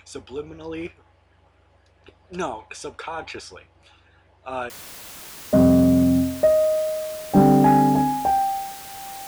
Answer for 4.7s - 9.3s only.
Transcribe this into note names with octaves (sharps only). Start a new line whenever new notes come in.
F2 C3 G3 C4 D#5
D#5
D3 G3 C4 G5
G#5
G#5
G5